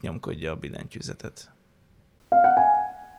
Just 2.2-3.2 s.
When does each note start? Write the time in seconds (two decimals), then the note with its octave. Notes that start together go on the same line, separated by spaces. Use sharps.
2.32 F5
2.44 F#5
2.57 G#5